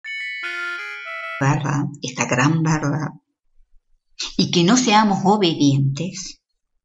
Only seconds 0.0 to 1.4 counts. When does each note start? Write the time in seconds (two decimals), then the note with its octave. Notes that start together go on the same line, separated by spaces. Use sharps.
0.05 A6 C#7 F#7
0.18 A6 B6
0.43 F4 F6 F#6 D#7
0.78 G#4 D7
1.06 E5
1.22 E5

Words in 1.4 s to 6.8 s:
verdad, esta gran verdad, y que no seamos obedientes,